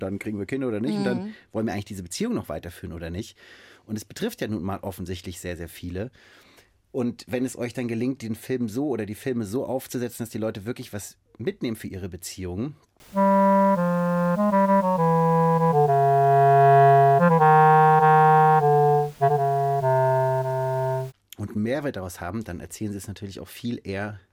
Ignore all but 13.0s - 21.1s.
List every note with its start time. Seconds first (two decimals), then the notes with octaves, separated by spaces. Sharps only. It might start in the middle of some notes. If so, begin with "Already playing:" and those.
13.15 G3
13.77 F3
14.37 G#3
14.52 G3
14.67 G3
14.82 F#3
14.98 E3
15.59 E3
15.73 D3
15.88 C#3
17.20 F3
17.30 E3
17.40 D#3
18.00 D#3
18.61 D3
19.22 C#3
19.29 D3
19.37 C#3
19.81 C3
20.43 C3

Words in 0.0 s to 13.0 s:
dann kriegen wir Kinder oder nicht? Mhm. Und dann mhm. wollen wir eigentlich diese Beziehung noch weiterführen oder nicht? Und es betrifft ja nun mal offensichtlich sehr, sehr viele. Und wenn es euch dann gelingt, den Film so oder die Filme so aufzusetzen, dass die Leute wirklich was mitnehmen für ihre Beziehungen